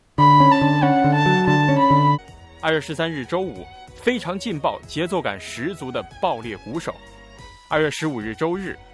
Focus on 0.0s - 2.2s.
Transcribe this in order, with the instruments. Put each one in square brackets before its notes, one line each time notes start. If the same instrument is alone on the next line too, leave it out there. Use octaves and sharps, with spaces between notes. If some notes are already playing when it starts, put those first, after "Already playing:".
[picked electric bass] D3 [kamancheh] B5
[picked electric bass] C#4
[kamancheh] A5
[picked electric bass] D3
[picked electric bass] C#4 [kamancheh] F#5
[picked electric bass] D3
[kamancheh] A5
[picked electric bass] F#3
[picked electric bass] D3 [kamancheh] A5
[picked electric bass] C#4
[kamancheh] B5
[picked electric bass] D3